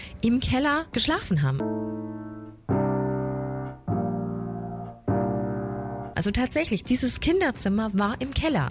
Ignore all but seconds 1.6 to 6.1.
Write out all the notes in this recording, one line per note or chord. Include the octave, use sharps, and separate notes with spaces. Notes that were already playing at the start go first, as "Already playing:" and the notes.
Already playing: A2 A3 D#4
C2 C3 G3 D4
A#1 A#2 G3
C2 A#2 G3 D4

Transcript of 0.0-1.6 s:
im Keller geschlafen haben.